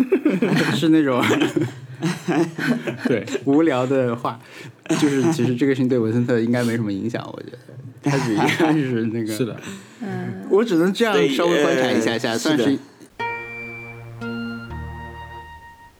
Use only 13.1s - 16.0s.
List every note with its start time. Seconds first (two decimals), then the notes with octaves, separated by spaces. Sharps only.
13.20 A#2 A#4 D7
14.21 A#3 F6
14.70 D#2 A#5